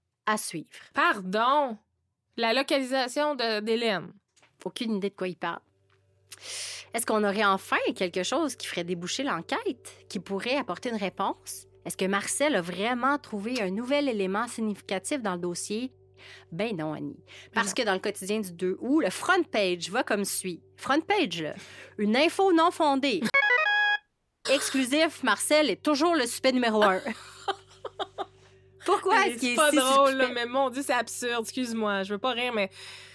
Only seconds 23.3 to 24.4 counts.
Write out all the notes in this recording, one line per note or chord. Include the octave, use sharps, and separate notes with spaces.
C#5
G#5
B4
D#5
G#5